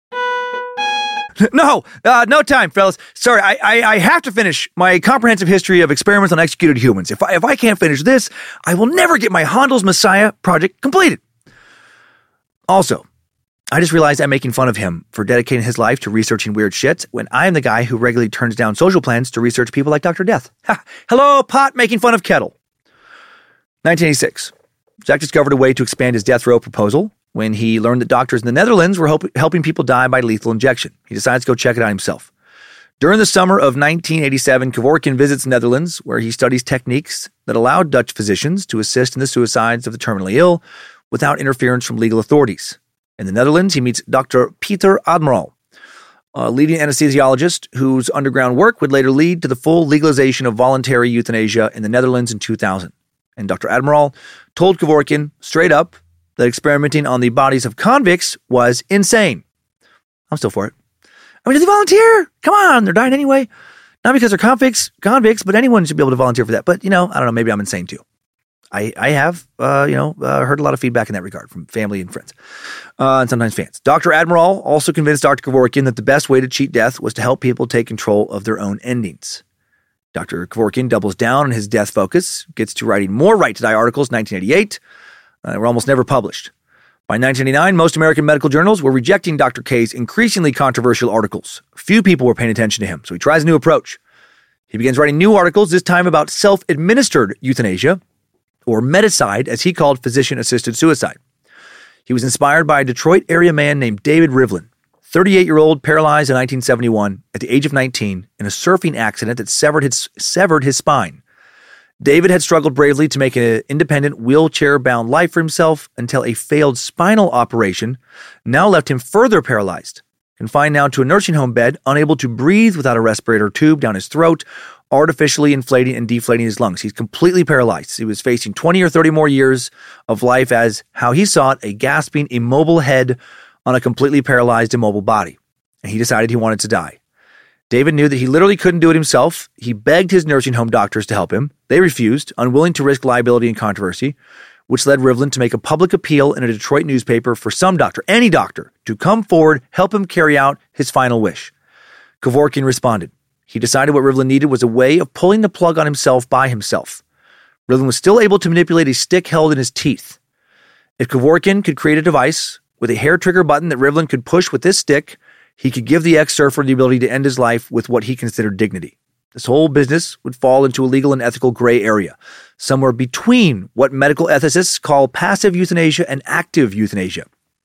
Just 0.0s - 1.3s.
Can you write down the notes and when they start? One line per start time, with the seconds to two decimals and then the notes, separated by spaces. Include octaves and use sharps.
0.13 B4
0.78 G#5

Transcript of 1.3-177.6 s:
no, uh, no time, fellas. Sorry, I, I, I, have to finish my comprehensive history of experiments on executed humans. If I, if I can't finish this, I will never get my Handel's Messiah project completed. Also, I just realized I'm making fun of him for dedicating his life to researching weird shit when I am the guy who regularly turns down social plans to research people like Dr. Death. Hello, pot making fun of kettle. 1986. Jack discovered a way to expand his death row proposal when he learned that doctors in the Netherlands were help- helping people die by lethal injection. He decides to go check it out himself. During the summer of 1987, Kevorkian visits Netherlands, where he studies techniques that allowed Dutch physicians to assist in the suicides of the terminally ill without interference from legal authorities. In the Netherlands, he meets Dr. Pieter Admiraal, a leading anesthesiologist whose underground work would later lead to the full legalization of voluntary euthanasia in the Netherlands in 2000. And Dr. Admiraal told Kevorkian straight up that experimenting on the bodies of convicts was insane. I'm still for it. I mean, do they volunteer? Come on, they're dying anyway. Not because they're convicts, convicts, but anyone should be able to volunteer for that. But you know, I don't know. Maybe I'm insane too. I I have uh, you know uh, heard a lot of feedback in that regard from family and friends, uh, and sometimes fans. Dr. Admiraal also convinced Dr. Kevorkian that the best way to cheat death was to help people take control of their own endings. Dr. Kevorkian doubles down on his death focus, gets to writing more right to die articles in 1988 uh, were almost never published. By 1999, most American medical journals were rejecting Dr. K's increasingly controversial articles. Few people were paying attention to him, so he tries a new approach. He begins writing new articles, this time about self administered euthanasia, or medicide, as he called physician assisted suicide. He was inspired by a Detroit area man named David Rivlin, 38 year old, paralyzed in 1971 at the age of 19 in a surfing accident that severed his, severed his spine. David had struggled bravely to make an independent, wheelchair bound life for himself until a failed spinal operation now left him further paralyzed. Confined now to a nursing home bed, unable to breathe without a respirator tube down his throat, artificially inflating and deflating his lungs. He's completely paralyzed. He was facing 20 or 30 more years of life as, how he saw it, a gasping, immobile head on a completely paralyzed, immobile body. And he decided he wanted to die. David knew that he literally couldn't do it himself. He begged his nursing home doctors to help him. They refused, unwilling to risk liability and controversy, which led Rivlin to make a public appeal in a Detroit newspaper for some doctor, any doctor, to come forward, help him carry out his final wish. Kevorkian responded. He decided what Rivlin needed was a way of pulling the plug on himself by himself. Rivlin was still able to manipulate a stick held in his teeth. If Kevorkian could create a device with a hair trigger button that Rivlin could push with this stick, he could give the ex surfer the ability to end his life with what he considered dignity. This whole business would fall into a legal and ethical gray area, somewhere between what medical ethicists call passive euthanasia and active euthanasia.